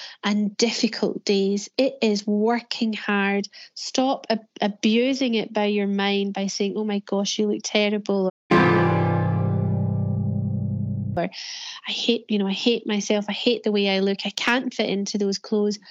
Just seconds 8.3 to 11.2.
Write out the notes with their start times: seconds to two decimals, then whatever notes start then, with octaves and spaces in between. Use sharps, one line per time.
8.51 C2 G#2 E3 G3 F4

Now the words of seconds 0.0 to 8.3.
and difficult days. It is working hard. Stop ab- abusing it by your mind by saying, oh my gosh, you look terrible,